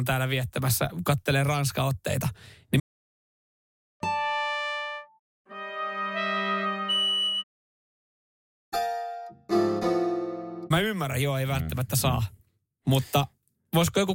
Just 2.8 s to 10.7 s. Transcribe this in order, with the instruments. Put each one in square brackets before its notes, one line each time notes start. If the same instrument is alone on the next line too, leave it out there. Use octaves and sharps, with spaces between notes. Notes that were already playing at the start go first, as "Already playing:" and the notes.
[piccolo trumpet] D5 [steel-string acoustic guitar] A5
[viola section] G3 D#5
[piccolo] E5
F#7
[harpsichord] A#4 D#5 F5 G5 A5
G#2 F3 G3 A3
A2 F3 B3